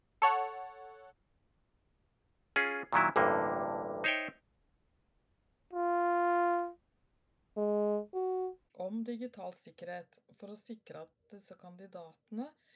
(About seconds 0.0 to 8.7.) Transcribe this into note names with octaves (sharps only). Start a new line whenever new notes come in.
A4 C#5 F#5
C#4 F4 G#4
A#2 D#3 F#3 E4
A1 D2 G2 D3 A#3
D#4 C5 C#5 E5 G5
F4
G#3
F#4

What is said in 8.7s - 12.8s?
om digital sikkerhet, for å sikre at disse kandidatene